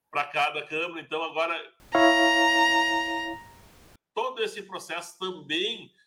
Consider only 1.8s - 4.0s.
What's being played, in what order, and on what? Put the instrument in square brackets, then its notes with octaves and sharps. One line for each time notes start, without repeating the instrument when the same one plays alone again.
[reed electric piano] E4 C#5 F5 [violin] A#5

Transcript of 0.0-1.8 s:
cada câmera, então agora